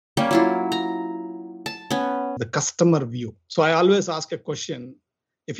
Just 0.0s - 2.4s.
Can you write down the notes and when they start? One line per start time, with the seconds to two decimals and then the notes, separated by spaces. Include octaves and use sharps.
0.17 G3 A#3 C#4 G4
0.31 F#3 E4 F4
0.72 A#5
1.66 A5
1.91 B3 C#4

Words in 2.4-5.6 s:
the customer view. So I always ask a question. If